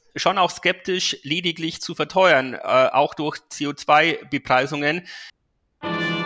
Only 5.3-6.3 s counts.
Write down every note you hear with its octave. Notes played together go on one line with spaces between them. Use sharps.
E3 F3 G#3 D4 D5